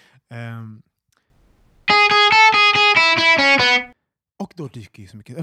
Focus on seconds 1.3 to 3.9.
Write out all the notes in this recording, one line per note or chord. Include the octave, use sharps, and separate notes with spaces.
G#4
G#4
A4
G#4
G#4
E4
E4
C#4
B3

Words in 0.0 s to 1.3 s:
Ehm,